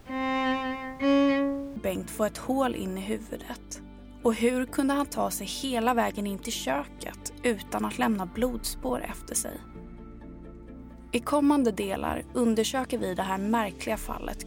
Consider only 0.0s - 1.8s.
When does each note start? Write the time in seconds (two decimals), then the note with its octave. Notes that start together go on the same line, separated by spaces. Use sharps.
0.10 C4
1.00 C#4